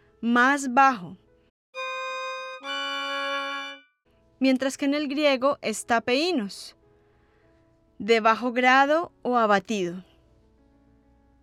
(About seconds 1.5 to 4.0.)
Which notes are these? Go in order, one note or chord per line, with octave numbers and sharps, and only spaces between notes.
C5 D#6
C#4 D6 F#6
C#5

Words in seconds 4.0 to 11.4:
mientras que en el griego está peinos, de bajo grado o abatido.